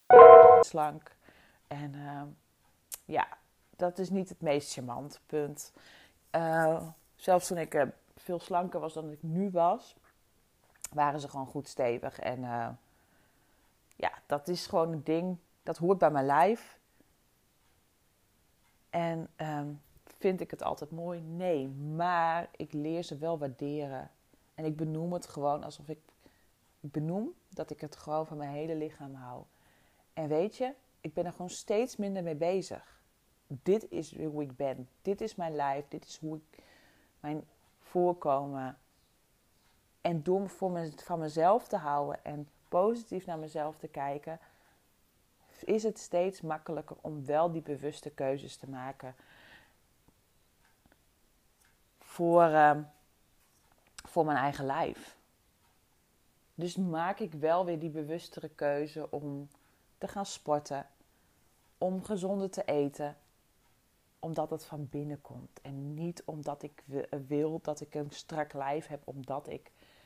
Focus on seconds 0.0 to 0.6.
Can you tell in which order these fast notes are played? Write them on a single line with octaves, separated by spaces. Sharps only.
F#5 B4 A#4 C6 E5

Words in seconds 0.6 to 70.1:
slank. En uh, ja, dat is niet het meest charmant, punt. Uh, zelfs toen ik uh, veel slanker was dan ik nu was, waren ze gewoon goed stevig. En uh, ja, dat is gewoon een ding, dat hoort bij mijn lijf. En um, vind ik het altijd mooi? Nee, maar ik leer ze wel waarderen. En ik benoem het gewoon alsof ik, ik benoem dat ik het gewoon van mijn hele lichaam hou. En weet je, ik ben er gewoon steeds minder mee bezig. Dit is hoe ik ben. Dit is mijn lijf. Dit is hoe ik mijn voorkomen en door voor me, van mezelf te houden en positief naar mezelf te kijken, is het steeds makkelijker om wel die bewuste keuzes te maken voor, uh, voor mijn eigen lijf. Dus maak ik wel weer die bewustere keuze om te gaan sporten, om gezonder te eten, omdat het van binnen komt. En niet omdat ik wil dat ik een strak lijf heb, omdat ik